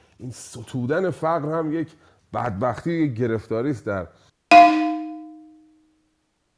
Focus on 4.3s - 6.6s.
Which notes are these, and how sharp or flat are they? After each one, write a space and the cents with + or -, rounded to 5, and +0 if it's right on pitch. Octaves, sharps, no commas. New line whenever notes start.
D#4 +0 F5 +0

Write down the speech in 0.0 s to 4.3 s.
این ستودن فقر هم یک بدبختی یک گرفتاری است در